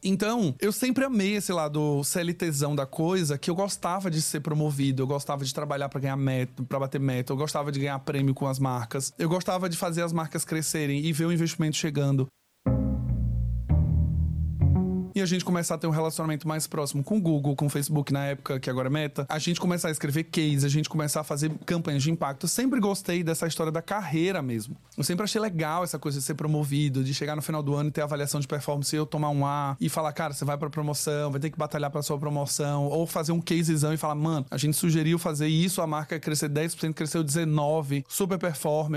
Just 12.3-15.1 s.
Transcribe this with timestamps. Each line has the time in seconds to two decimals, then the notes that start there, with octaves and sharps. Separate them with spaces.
12.66 C2 B2 G#3 C4
13.09 A#1
13.69 D#1 E2 D#3 D4
14.61 F2 C#3
14.75 F#3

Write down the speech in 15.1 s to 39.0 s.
E a gente começar a ter um relacionamento mais próximo com o Google, com o Facebook na época, que agora é Meta. A gente começar a escrever case, a gente começar a fazer campanhas de impacto. Sempre gostei dessa história da carreira mesmo. Eu sempre achei legal essa coisa de ser promovido, de chegar no final do ano e ter avaliação de performance eu tomar um A e falar, cara, você vai pra promoção, vai ter que batalhar pra sua promoção, ou fazer um casezão e falar, mano, a gente sugeriu fazer isso, a marca crescer 10%, cresceu 19%, super performa.